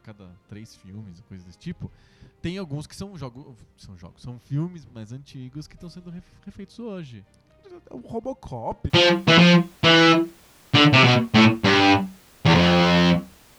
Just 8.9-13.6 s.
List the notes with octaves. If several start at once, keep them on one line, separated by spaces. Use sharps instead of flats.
F3
E3
F3
E3
D3
C3
B2
A2
G2
E2
F2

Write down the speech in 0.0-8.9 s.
cada três filmes, coisa desse tipo. Tem alguns que são jogos. São jogos, são filmes mais antigos que estão sendo ref- refeitos hoje. O Robocop.